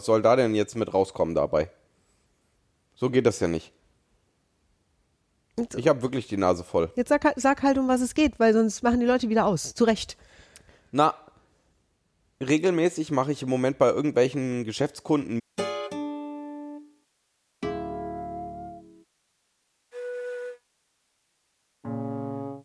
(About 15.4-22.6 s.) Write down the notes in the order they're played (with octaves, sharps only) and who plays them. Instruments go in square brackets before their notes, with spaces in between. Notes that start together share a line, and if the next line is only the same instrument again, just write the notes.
[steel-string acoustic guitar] F4 G#4 D5 F#5
D4
[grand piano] D1 [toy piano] C#4 F#4 G#4 [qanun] E4 [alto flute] F5
[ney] B4
[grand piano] A#2 [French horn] C#3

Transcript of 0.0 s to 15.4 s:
soll da denn jetzt mit rauskommen dabei? So geht das ja nicht. Ich habe wirklich die Nase voll. Jetzt sag, halt- sag halt, um was es geht, weil sonst machen die Leute wieder aus. Zu Recht. Na, regelmäßig mache ich im Moment bei irgendwelchen Geschäftskunden